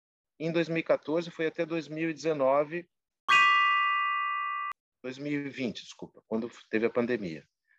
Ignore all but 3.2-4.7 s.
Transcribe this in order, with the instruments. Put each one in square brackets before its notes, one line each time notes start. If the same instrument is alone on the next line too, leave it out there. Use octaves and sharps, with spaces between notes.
[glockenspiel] C#6 D6 G6 B6 D#7 F7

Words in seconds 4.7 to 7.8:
2020, desculpa, quando teve a pandemia.